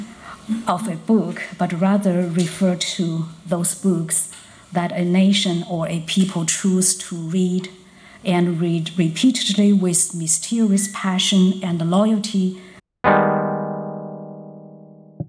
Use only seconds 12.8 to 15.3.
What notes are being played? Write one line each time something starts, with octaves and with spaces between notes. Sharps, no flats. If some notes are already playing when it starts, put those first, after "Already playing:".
D#3 G3 G#3 B3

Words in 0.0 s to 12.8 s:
of a book, but rather refer to those books that a nation or a people choose to read and read repeatedly with mysterious passion and loyalty